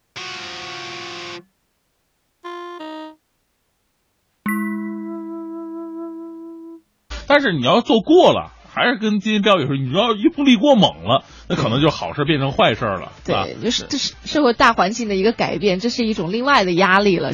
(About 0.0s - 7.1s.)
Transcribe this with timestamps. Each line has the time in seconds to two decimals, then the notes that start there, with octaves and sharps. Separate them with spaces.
0.17 F3 F#4
2.44 F4
2.79 D#4
4.46 G#3 E4 B6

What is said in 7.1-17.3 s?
但是你要做过了。还是跟今天标语说，你要一步力过猛了，那可能就好事变成坏事了。啊对，就是这是社会大环境的一个改变，这是一种另外的压力了。